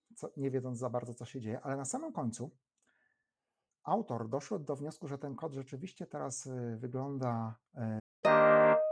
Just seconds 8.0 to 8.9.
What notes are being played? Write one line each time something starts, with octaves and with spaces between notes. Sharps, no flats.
D#3 A#3 D4 G4 C5 D#5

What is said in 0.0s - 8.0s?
co, nie wiedząc za bardzo, co się dzieje, ale na samym końcu autor doszedł do wniosku, że ten kod rzeczywiście teraz y, wygląda y,